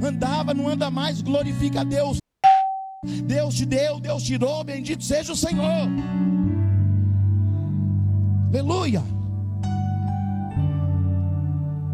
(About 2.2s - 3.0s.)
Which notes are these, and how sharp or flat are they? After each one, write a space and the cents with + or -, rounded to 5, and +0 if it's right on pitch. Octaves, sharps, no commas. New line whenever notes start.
G5 -30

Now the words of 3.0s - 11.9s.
Deus te deu, Deus tirou. Bendito seja o Senhor. Aleluia.